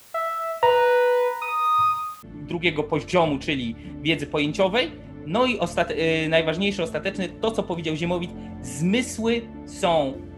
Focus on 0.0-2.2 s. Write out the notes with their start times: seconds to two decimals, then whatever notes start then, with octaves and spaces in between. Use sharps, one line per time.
0.14 E5
0.63 B4 A#5
1.42 D#6